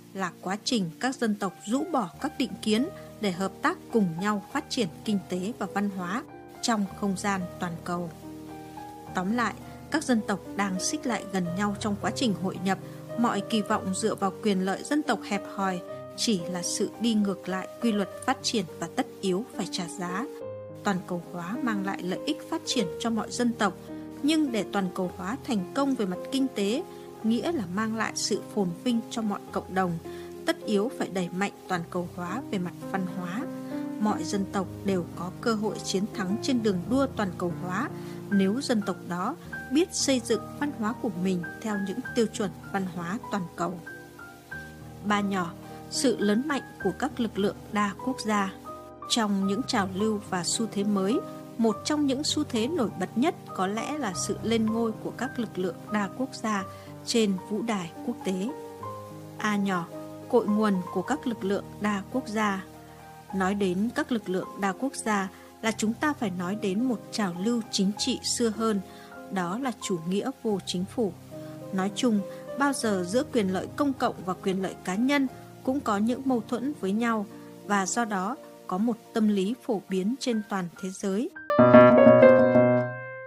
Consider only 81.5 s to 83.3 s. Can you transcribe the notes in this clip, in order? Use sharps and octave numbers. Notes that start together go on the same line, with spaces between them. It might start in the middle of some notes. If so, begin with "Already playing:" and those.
Already playing: D5
B2
B2
B2
C#5
B2
B2 C5
B2
B2